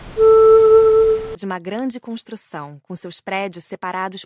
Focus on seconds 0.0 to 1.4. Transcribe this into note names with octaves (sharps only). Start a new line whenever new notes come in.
A4